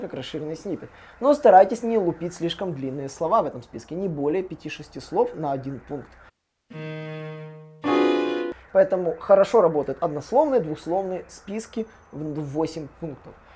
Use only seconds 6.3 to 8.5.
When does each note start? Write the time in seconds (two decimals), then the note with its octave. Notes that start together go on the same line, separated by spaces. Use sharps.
6.72 D#3
7.84 C4 D4 F4 F#4 G#4 B4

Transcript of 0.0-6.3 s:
как расширенный сниппет. Но старайтесь не лупить слишком длинные слова в этом списке, не более 5-6 слов на один пункт.